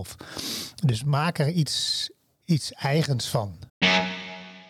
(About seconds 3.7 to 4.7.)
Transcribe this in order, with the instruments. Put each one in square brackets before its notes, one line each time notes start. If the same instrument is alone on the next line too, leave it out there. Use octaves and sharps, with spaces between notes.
[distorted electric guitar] F#2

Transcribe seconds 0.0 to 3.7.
Of, dus maak er iets, iets eigens van.